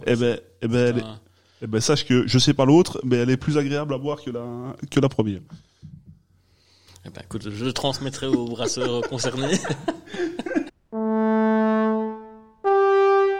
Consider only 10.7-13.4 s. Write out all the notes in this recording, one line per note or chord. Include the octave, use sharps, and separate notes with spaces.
A3
G4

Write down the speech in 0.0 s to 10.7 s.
Eh ben, eh ben, elle est- Un- eh ben, sache que je sais pas l'autre, mais elle est plus agréable à boire que la que la première. Eh ben, écoute, je le transmettrai aux brasseurs concernés.